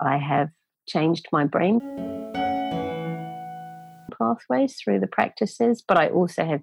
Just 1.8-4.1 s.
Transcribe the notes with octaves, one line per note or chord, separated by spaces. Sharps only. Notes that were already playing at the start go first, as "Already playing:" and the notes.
Already playing: C#4
A3
C#4 F#5
E3